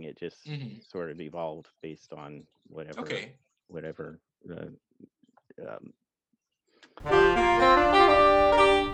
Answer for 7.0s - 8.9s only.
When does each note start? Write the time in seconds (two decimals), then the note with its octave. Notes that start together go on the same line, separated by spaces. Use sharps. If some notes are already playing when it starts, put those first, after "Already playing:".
7.05 D3
7.10 F3 G4
7.35 A#3 F4
7.60 C4
7.76 D4
7.93 G4
7.99 F4
8.08 D4 G4
8.51 A#4
8.57 G4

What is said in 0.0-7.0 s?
It just Mhm. sort of evolved based on whatever okay, whatever uh, um,